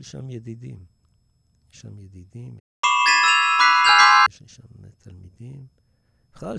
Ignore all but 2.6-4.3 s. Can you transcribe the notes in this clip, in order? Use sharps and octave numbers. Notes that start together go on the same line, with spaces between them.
B5 C#6 D6 C7 E7
G#6 A6 B6 D#7 E7
E6 D#7 F7
B5 D6 F#6 B6 C7
G#5 E6 F6 G6 G#6 F7
C6 D6 G6 B6 C7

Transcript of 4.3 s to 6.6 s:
יש לי שם תלמידים. בכלל